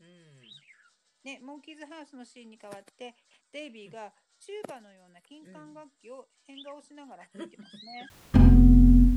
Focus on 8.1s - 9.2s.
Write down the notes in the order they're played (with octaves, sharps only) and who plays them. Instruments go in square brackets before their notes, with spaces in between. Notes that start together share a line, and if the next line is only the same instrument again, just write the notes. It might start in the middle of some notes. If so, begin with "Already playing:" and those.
[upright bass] F1 B3